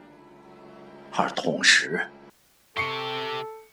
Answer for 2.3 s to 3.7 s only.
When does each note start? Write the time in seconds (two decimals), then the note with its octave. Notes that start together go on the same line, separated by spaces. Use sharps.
2.77 C3 G4 A4 C#6 C7 C#7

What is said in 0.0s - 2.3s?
而同时，